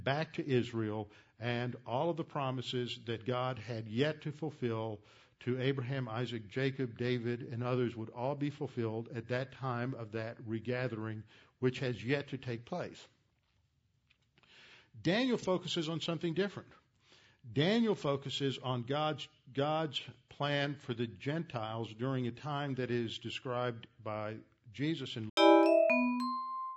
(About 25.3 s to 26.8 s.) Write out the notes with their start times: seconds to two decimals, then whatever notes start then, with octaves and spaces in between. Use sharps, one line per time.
25.37 E4 G4 D5 D#5 G#5 B5
25.63 D#5 E5
25.90 B3
26.20 C6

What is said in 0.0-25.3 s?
back to Israel and all of the promises that God had yet to fulfill to Abraham, Isaac, Jacob, David, and others would all be fulfilled at that time of that regathering, which has yet to take place. Daniel focuses on something different. Daniel focuses on God's, God's plan for the Gentiles during a time that is described by Jesus and